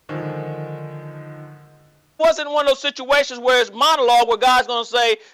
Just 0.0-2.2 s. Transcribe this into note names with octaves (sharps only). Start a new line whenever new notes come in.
D3 D#3 F3 G#3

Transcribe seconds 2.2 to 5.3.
wasn't one of those situations where it's monologue where God's going to say